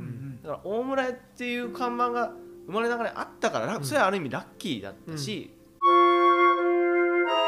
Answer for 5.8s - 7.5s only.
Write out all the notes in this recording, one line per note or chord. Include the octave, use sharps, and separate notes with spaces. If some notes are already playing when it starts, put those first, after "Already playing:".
F4 C5 C#6
F4 C5
E4 G#4 C5 A#5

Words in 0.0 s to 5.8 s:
んだから大村屋っていう看板が生まれながらあったから、うん。それはある意味ラッキーだったし、